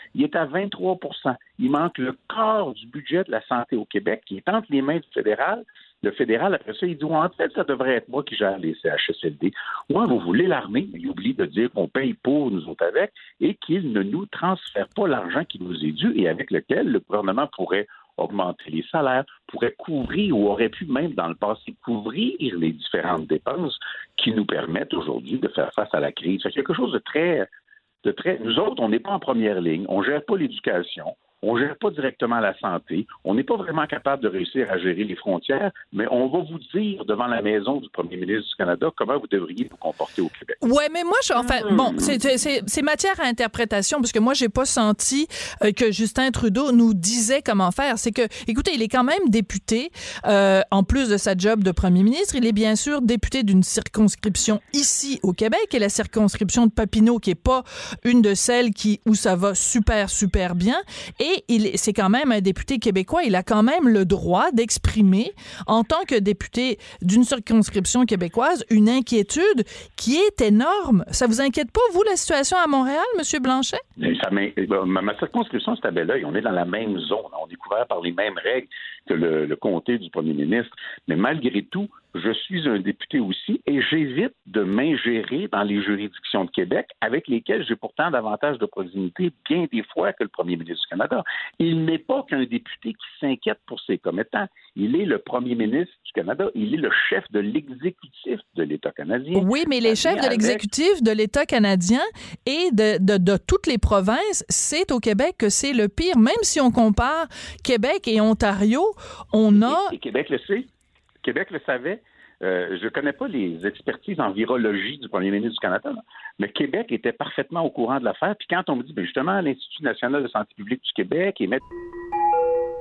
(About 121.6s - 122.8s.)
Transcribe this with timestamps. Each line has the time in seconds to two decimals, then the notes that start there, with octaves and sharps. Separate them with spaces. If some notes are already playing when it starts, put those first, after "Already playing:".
Already playing: B5
121.71 F4
121.93 F4
122.12 F4 G#5
122.33 B4
122.54 F4